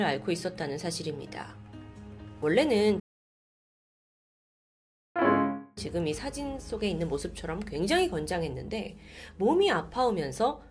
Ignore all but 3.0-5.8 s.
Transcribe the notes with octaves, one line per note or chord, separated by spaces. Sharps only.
G#3 C#4 E4 F4